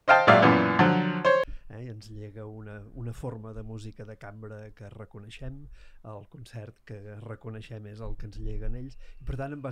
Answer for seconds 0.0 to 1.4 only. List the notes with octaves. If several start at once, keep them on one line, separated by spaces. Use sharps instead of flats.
C5 D#5 F5 G5 A5
G#1 A#2 F#3 D5 E5 F5
F#2 A#2 E3 B3
D3 F3 F#3
C5 C#5